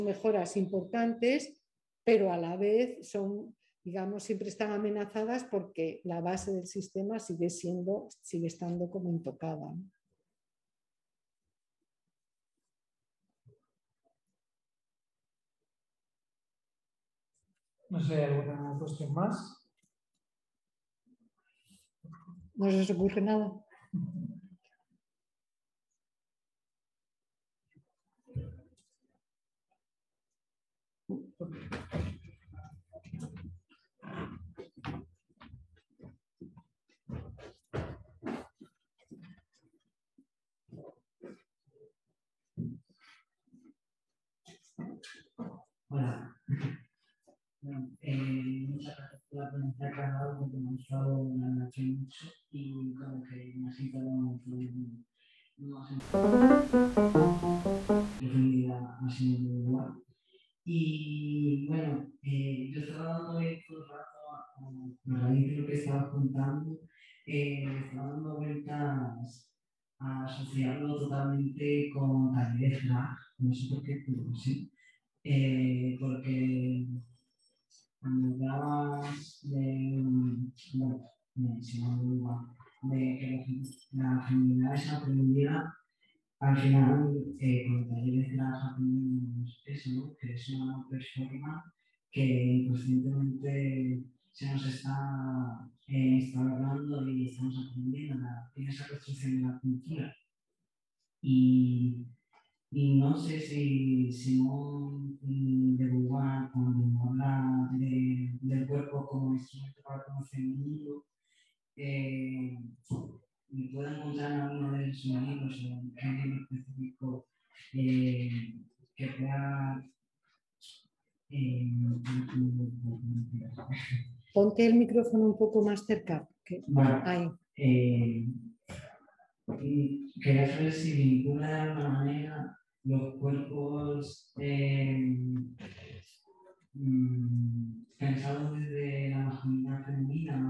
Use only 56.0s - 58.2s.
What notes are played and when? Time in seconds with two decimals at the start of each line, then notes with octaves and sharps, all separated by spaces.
56.14 G3
56.23 G#3
56.32 B3
56.41 C4
56.50 D4
56.73 B3
56.97 G#3
57.15 D#3
57.20 F3
57.43 F3
57.65 G3
57.89 G#3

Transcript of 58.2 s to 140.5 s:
profundidad, más. Y bueno, eh, yo estaba dando todo el rato a, raíz de lo que estaba contando, eh, estaba dando vueltas a asociarlo totalmente con talleres no sé por qué, pero sí, eh, porque cuando hablabas de, bueno, de, de que la feminidad es aprendida, al final, eh, con talleres de las aprendemos eso, que es una persona que inconscientemente se nos está eh, y estamos aprendiendo en esa construcción de la cultura. Y y no sé si Simón de Beauvoir, cuando habla de, del cuerpo como instrumento para conocer el mundo, puede encontrar en alguno de sus libros o en libro específico eh, que pueda. Eh, Ponte el micrófono un poco más cerca. Que... Ahí. Eh, quería saber si vincula de alguna manera los cuerpos eh, mm, pensados desde la masculinidad femenina,